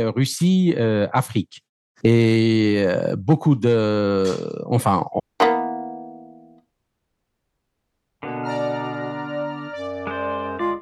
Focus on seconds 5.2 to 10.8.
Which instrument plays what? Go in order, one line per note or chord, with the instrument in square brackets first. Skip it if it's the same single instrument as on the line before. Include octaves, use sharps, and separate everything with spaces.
[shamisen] E3 A#3 B3
[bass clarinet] B2 [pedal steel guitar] D3 B3 [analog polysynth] A#3
[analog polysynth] D5 A#5 F6
[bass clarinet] F#2 [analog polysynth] D5
[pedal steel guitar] G#3 C5
[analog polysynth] G1 G#3 [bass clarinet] F4 [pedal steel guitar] D5